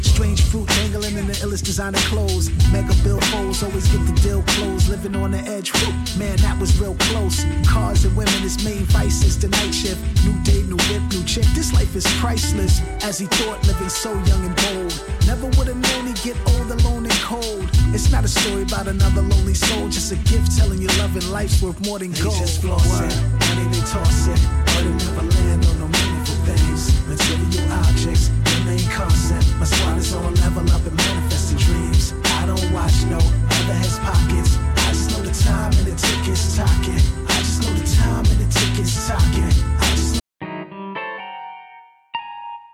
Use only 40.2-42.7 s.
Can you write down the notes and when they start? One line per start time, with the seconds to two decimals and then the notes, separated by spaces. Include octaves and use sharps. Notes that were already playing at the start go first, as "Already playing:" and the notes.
40.42 D#3 F#3 G#3 D#4 E4
40.72 G3
40.95 E4 A4 C5 C#5 A5
41.18 F#5 G5 A#5
42.15 G#5 A#5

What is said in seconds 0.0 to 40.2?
Strange fruit dangling in the illest designer clothes. Mega bill foes, always get the deal closed. Living on the edge, whew, man, that was real close. Cars and women, his main vices. The night shift, new day, new whip, new chick. This life is priceless. As he thought, living so young and bold. Never would have known he'd get old, alone and cold. It's not a story about another lonely soul, just a gift telling you love and life's worth more than gold. They Just flossing, money they toss it, but it never My squad is on a level up and manifesting dreams. I don't watch no other has pockets. I just know the time and the tickets talking.